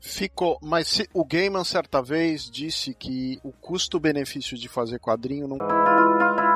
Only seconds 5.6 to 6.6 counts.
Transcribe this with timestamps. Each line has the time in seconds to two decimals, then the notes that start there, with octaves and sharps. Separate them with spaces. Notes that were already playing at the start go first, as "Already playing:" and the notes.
Already playing: G#2 E3
5.69 E4
5.86 F4
5.98 F4
6.20 F4
6.38 E4